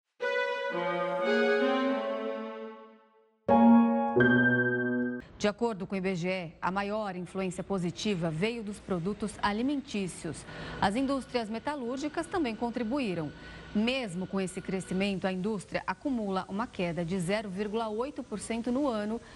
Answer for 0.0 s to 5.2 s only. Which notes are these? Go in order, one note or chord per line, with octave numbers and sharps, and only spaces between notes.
B4 C#5
F3
A#3 G#4 F#5
C4
A3
A#3 C#5 G#5
B2 G6